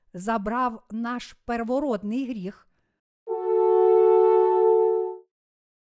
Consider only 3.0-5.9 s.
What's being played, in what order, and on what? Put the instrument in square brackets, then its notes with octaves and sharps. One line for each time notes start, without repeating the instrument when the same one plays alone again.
[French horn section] F#4 A4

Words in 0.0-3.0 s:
забрав наш первородний гріх,